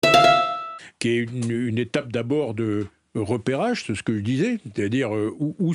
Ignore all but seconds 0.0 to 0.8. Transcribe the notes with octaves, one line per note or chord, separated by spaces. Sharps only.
E5
F5
E5